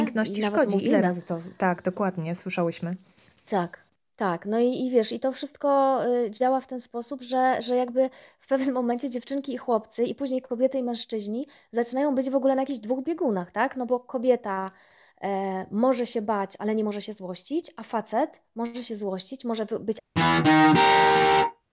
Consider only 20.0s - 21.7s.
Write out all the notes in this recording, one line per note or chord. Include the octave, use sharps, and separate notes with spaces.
E3 B3
D#3 D#4
G4 A#4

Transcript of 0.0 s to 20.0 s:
piękności I szkodzi. Ile razy to? Tak, dokładnie, słyszałyśmy. Tak, tak. No i, i wiesz, i to wszystko y, działa w ten sposób, że, że jakby w pewnym momencie dziewczynki i chłopcy, i później kobiety i mężczyźni zaczynają być w ogóle na jakichś dwóch biegunach, tak? No bo kobieta może się bać, ale nie może się złościć, a facet może się złościć, może być